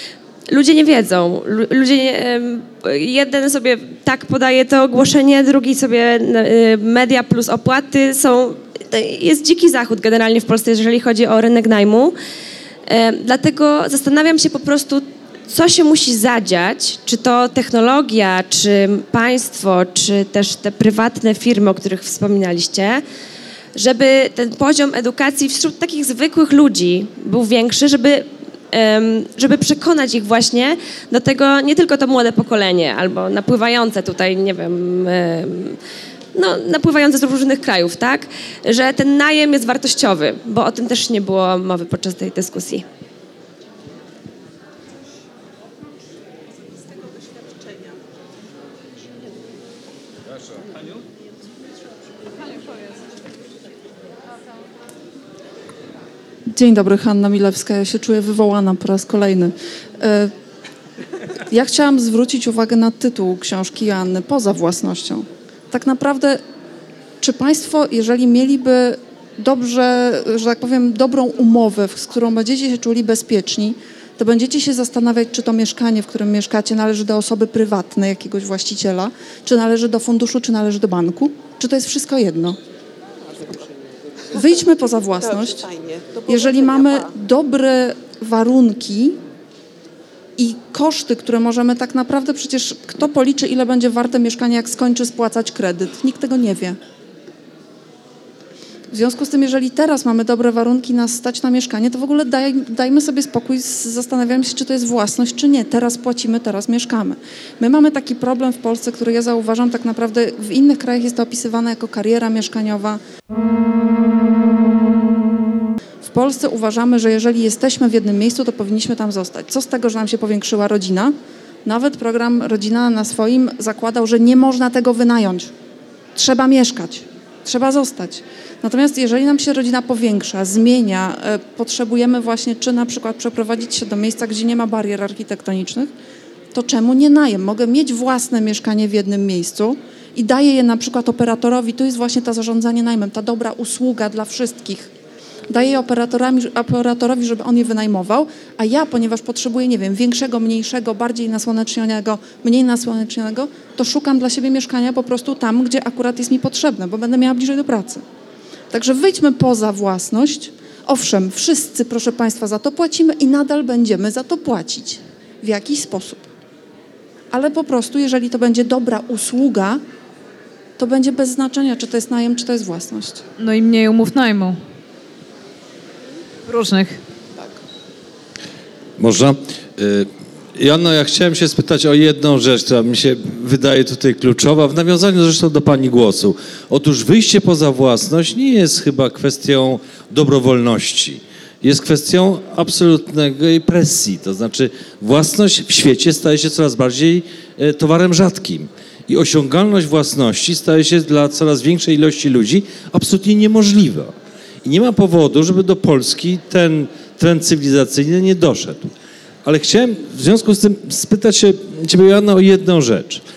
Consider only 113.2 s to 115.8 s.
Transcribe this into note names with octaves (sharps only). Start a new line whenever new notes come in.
A3 A#3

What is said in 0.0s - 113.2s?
ludzie nie wiedzą. Lu- Ludzie, nie- em, jeden sobie tak podaje to ogłoszenie, drugi sobie y, media plus opłaty są, jest dziki zachód generalnie w Polsce, jeżeli chodzi o rynek najmu. Dlatego zastanawiam się po prostu, co się musi zadziać, czy to technologia, czy państwo, czy też te prywatne firmy, o których wspominaliście, żeby ten poziom edukacji wśród takich zwykłych ludzi był większy, żeby, żeby przekonać ich właśnie do tego, nie tylko to młode pokolenie, albo napływające tutaj, nie wiem, em, no, napływające z różnych krajów, tak, że ten najem jest wartościowy, bo o tym też nie było mowy podczas tej dyskusji. Dzień dobry, Hanna Milewska. Ja się czuję wywołana po raz kolejny. E, Ja chciałam zwrócić uwagę na tytuł książki Joanny, Poza własnością. Tak naprawdę, czy Państwo, jeżeli mieliby dobrze, że tak powiem, dobrą umowę, z którą będziecie się czuli bezpieczni, to będziecie się zastanawiać, czy to mieszkanie, w którym mieszkacie, należy do osoby prywatnej, jakiegoś właściciela, czy należy do funduszu, czy należy do banku, czy to jest wszystko jedno. Wyjdźmy poza własność. Jeżeli mamy dobre warunki i koszty, które możemy tak naprawdę przecież kto policzy, ile będzie warte mieszkanie, jak skończy spłacać kredyt? Nikt tego nie wie. W związku z tym, jeżeli teraz mamy dobre warunki nas stać na mieszkanie, to w ogóle daj, dajmy sobie spokój z zastanawianiem się, czy to jest własność, czy nie. Teraz płacimy, teraz mieszkamy. My mamy taki problem w Polsce, który ja zauważam tak naprawdę w innych krajach jest to opisywane jako kariera mieszkaniowa.